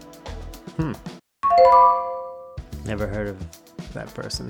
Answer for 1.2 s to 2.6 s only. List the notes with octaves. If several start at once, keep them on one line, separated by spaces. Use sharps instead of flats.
C#6
F5
C5
B5
D6